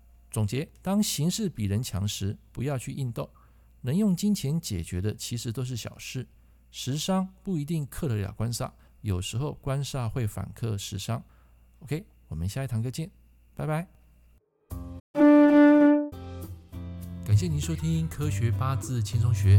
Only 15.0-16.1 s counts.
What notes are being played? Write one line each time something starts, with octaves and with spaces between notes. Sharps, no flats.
D4
D4